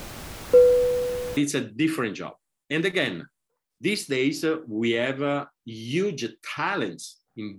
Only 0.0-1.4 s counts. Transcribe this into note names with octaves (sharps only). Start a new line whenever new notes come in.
B4